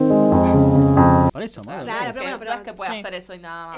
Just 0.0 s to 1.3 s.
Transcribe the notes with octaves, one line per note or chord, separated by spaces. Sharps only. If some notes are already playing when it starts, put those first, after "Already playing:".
Already playing: D#3 C4
G#3
F2
C#3
C#3
F2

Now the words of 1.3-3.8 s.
Por eso, O sea, Margot Claro, no es pero que- bueno, pero- no es que pueda Sí. hacer eso y nada más.